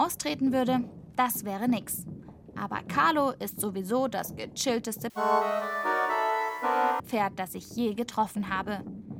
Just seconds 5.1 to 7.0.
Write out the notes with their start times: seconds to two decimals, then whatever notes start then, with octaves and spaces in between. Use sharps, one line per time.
5.16 G#3 A3 F#5 C#6
5.41 D#5 E5
5.61 D5
5.85 D#4 F#4 A#4 C#5 D5
6.09 A4 E5 B5
6.63 B3 C4 D4 A#4 B4